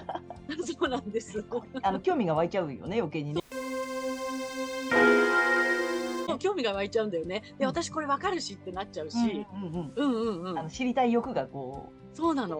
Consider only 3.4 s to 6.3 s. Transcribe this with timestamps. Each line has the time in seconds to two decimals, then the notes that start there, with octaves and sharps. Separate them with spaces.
3.52 C4 C5
4.91 B3 E4 F4 G#4 A#4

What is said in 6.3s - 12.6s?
そう、興味が湧いちゃうんだよね。で、私これわかるしってなっちゃうし、うんうんうん、知りたい欲がこう、そうなの。